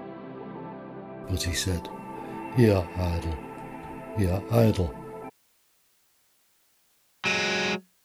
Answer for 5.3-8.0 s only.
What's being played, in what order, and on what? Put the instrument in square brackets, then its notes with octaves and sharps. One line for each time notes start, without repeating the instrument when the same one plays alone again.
[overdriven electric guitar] F#3 G#3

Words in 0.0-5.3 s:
But he said, Ye are idle, ye are idle.